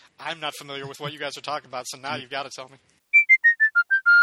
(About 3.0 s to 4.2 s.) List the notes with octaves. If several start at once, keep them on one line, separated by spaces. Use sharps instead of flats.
D7
C7
A#6
A6
F6
G6
F6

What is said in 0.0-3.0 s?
I'm not familiar with what you guys are talking about, so now you've got to tell me.